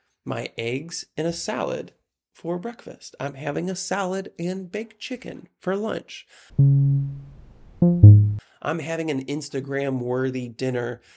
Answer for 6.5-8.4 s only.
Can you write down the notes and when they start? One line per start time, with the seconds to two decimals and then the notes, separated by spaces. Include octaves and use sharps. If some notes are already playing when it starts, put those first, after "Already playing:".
6.59 C#3
7.82 F3
8.03 G#2